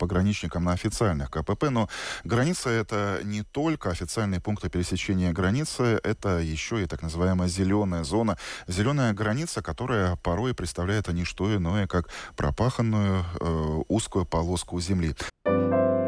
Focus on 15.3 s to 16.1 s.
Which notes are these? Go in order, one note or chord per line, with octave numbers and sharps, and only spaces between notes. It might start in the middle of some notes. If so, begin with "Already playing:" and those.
G2 F3 C4 B4 D5
C5 E5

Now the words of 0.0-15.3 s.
пограничникам на официальных КПП, но граница это не только официальные пункты пересечения границы, это еще и так называемая зеленая зона. Зеленая граница, которая порой представляет не что иное, как пропаханную э, узкую полоску земли.